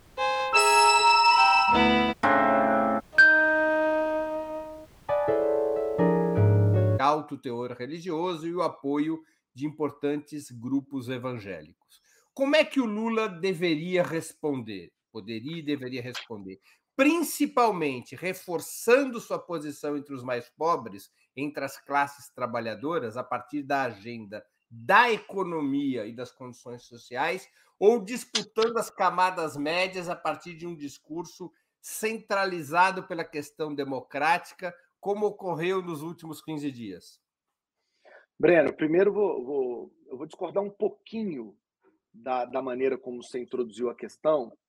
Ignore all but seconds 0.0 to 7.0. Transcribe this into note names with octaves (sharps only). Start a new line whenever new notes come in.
C5 G#5
G#4 E5 G#5 A#5 E6 E7
G5 B5
D2 B3 E4
A2 C#3 C4 D4
D#4 G6
D5 D#5 F#5 G#5 A5 B5
E4 G#4 A4 C5 C#5 E5
E5
F3 D4 E4 F4 G#4 A#4
G#2 E5 F5 F#6 D7
F#4 C#5 F5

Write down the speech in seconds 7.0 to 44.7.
alto teor religioso e o apoio de importantes grupos evangélicos. Como é que o Lula deveria responder? Poderia e deveria responder. Principalmente reforçando sua posição entre os mais pobres, entre as classes trabalhadoras, a partir da agenda da economia e das condições sociais, ou disputando as camadas médias a partir de um discurso centralizado pela questão democrática, como ocorreu nos últimos 15 dias? Breno, primeiro vou, vou, eu vou discordar um pouquinho da, da maneira como você introduziu a questão,